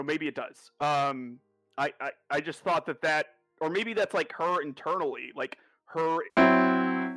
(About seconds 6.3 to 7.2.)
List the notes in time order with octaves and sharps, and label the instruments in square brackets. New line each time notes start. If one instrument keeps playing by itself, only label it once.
[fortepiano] F#3 C4 E4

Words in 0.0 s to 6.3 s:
Maybe it does. Um, I, I, I just thought that that, or maybe that's like her internally, like her